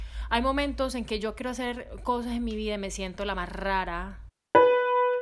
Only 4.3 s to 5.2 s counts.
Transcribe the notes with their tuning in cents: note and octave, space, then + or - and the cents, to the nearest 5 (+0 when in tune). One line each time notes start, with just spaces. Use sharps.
B4 +0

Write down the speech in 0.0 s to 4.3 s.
hay momentos en que yo quiero hacer cosas en mi vida y me siento la más rara,